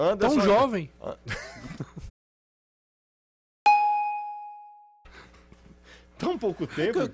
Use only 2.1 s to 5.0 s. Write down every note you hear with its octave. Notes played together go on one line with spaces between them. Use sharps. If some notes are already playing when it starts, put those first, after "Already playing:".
G#5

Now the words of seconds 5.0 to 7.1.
Tão pouco tempo.